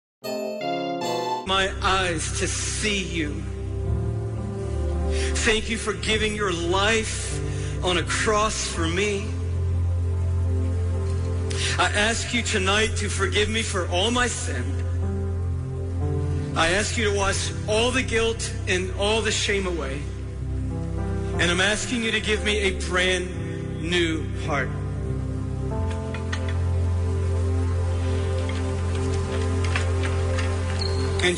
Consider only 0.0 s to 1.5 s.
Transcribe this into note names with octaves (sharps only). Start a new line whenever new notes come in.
C3 A3 D#5 A5
C#3 F3 F5
G#2 B2 F4 B4 A5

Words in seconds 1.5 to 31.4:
my eyes to see you. Thank you for giving your life on a cross for me. I ask you tonight to forgive me for all my sin. I ask you to wash all the guilt and all the shame away. And I'm asking you to give me a brand new heart. And